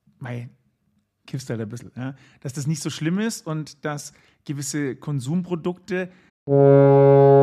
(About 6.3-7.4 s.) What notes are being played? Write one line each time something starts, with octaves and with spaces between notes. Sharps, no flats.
C#3